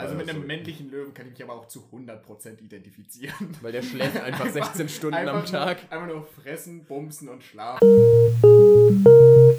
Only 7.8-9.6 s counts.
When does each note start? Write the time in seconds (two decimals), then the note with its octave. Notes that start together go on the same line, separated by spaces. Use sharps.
7.82 G3 A#4
7.98 A#2
8.13 A#2
8.28 A#2
8.43 A#2 G#4
8.59 G3
8.75 A#2
8.90 G3
9.06 C3 A#4
9.20 C3
9.36 C3